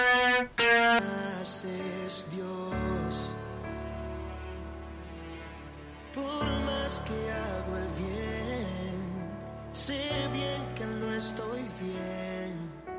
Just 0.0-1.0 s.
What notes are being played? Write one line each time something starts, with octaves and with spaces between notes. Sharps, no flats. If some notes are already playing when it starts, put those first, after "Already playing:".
Already playing: B3
A#3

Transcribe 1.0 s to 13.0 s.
haces, Dios? Por más que hago el bien Sé bien que no estoy bien.